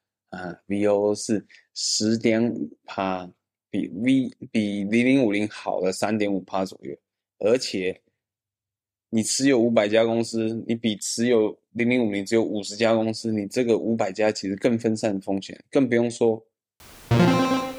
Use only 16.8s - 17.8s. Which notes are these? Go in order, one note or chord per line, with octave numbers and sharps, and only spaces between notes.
A#2
F3
C4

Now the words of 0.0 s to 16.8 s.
啊，VOO 是十点五趴，比 V 比零零五零好了三点五趴左右，而且。你持有五百家公司，你比持有零零五零只有五十家公司，你这个五百家其实更分散风险，更不用说